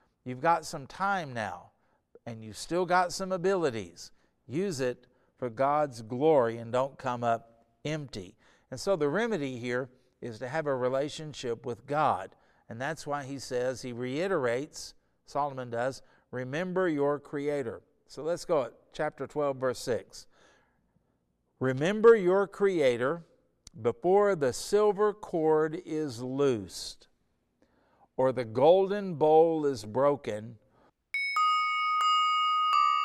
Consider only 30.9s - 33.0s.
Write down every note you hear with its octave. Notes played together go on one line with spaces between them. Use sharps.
C#7
D#6
D#6
D6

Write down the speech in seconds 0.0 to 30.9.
You've got some time now, and you've still got some abilities. Use it for God's glory and don't come up empty. And so the remedy here is to have a relationship with God. And that's why he says, he reiterates, Solomon does, remember your Creator. So let's go at chapter 12, verse 6. Remember your Creator before the silver cord is loosed, or the golden bowl is broken,